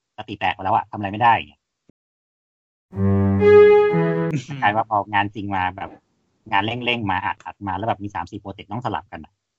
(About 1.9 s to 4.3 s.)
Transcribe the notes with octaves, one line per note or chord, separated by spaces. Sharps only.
G2
G#4
E3